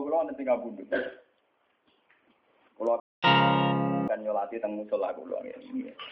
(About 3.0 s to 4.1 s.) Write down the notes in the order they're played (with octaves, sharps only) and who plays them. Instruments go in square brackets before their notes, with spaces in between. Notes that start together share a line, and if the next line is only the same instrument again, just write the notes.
[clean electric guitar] C#2 C#3 F3 A#4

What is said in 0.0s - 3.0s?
kula tinggal bundut. Kula